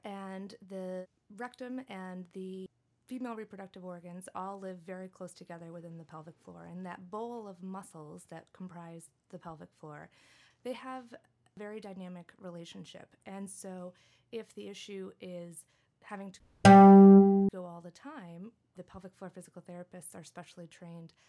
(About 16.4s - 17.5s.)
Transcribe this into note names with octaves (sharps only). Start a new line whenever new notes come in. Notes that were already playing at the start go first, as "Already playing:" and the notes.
G3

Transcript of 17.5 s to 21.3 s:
go all the time, the pelvic floor physical therapists are specially trained